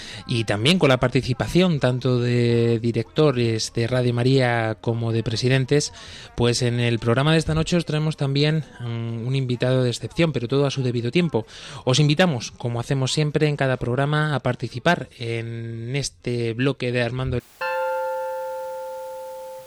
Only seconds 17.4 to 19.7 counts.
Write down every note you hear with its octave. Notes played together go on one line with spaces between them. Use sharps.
C5 A5 F6